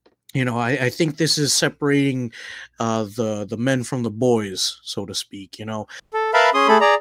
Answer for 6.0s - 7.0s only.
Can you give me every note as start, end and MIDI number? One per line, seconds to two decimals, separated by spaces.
6.14 6.31 69
6.34 6.50 70
6.34 6.50 71
6.34 6.50 76
6.34 6.50 77
6.34 6.50 81
6.34 6.50 83
6.54 6.68 61
6.54 6.68 68
6.54 6.68 84
6.54 6.68 87
6.68 6.78 57
6.68 6.78 68
6.68 6.78 69
6.68 6.78 83
6.81 6.94 68
6.81 6.94 74
6.81 6.94 82